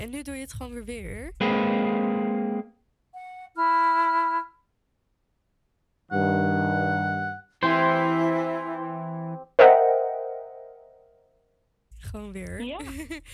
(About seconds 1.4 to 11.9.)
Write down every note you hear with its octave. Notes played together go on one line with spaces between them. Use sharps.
G#3 A#3 C4 B4
F#5
E4 F6
G2 D#3 F#5
E3 C4 E4 G4 C5
A#4 C5 D#5 E5 F#5 G5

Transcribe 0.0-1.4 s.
En nu doe je het gewoon weer weer.